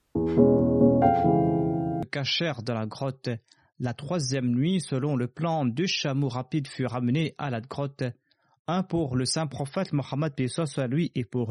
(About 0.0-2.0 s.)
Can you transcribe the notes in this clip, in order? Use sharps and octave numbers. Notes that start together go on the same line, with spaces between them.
E2
B2 G#3 C#4
E2
B2 G#3 C#4
F2 F5 G5
C#3 E3 G#3 C4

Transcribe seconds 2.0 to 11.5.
cachèrent dans la grotte. La troisième nuit, selon le plan, deux chameaux rapides furent amenés à la grotte un pour le saint prophète Mohammed soit lui et pour